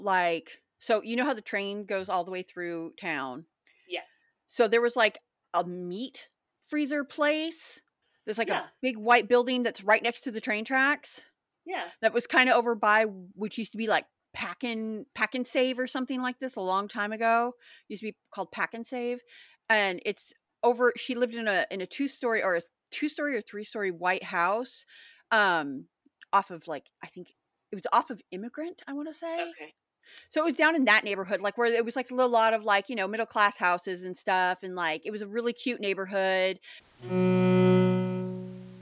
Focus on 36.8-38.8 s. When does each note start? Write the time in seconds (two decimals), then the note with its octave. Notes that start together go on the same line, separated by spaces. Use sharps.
37.03 B2 F#3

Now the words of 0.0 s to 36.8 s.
like, so you know how the train goes all the way through town? Yeah. So there was like a meat freezer place. There's like Yeah. a big white building that's right next to the train tracks yeah. that was kind of over by which used to be like pack and pack and save or something like this a long time ago used to be called pack and save and it's over she lived in a in a two story or a two story or three story white house um off of like i think it was off of immigrant i want to say Okay. So it was down in that neighborhood, like where it was like a little lot of like, you know, middle class houses and stuff. And like it was a really cute neighborhood.